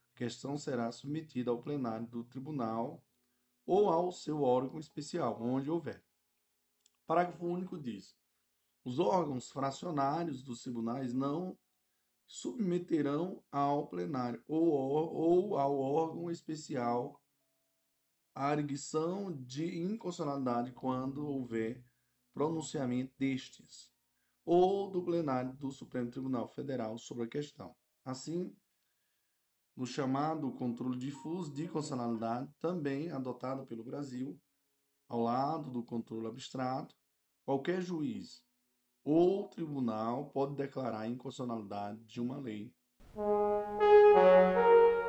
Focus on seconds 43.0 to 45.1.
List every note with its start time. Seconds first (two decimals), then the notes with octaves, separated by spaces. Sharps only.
43.17 G#3
43.80 G#4
44.14 F#3
44.55 A#4